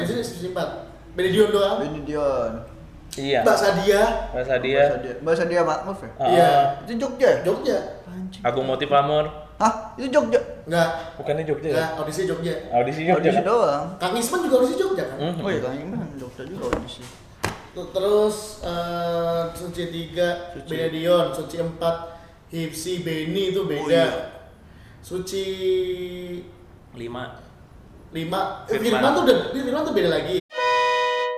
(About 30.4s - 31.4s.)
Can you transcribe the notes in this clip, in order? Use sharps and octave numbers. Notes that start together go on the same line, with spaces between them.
B4 D#5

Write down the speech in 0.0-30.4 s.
Di sini Suci 4. Benedion doang. Ini Dion. Iya. Mbak Sadia. Masa dia. Bahasa dia Makmuf ya? Ah, Iya. Itu Jogja ya? Jogja. Anjing. Agung Motif Pamor. Hah? Itu Jogja? Enggak. Bukannya Jogja ya? Enggak, audisi Jogja. Audisi Audisi Jogja. kan? doang. Kang Isman juga audisi Jogja kan? Hmm. Oh iya, Kang Iman Jogja juga audisi. Tuh, Terus eh, Suci 3, Suci. Benedion, Suci 4, Hipsi, Beni itu beda. Oh, iya. Suci Lima. 5, eh, Firman. Firman tuh udah, Firman tuh beda lagi.